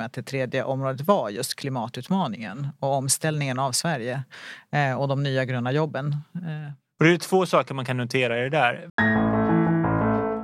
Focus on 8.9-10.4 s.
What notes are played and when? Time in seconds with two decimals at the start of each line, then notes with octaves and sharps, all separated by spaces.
8.98 A2 G#6 A#6
9.15 A1
9.33 A3
9.49 E3
9.67 E3
9.84 A1
10.01 A3
10.18 A3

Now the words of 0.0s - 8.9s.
mig att det tredje området var just klimatutmaningen och omställningen av Sverige eh, och de nya gröna jobben. Och det är två saker man kan notera i det där.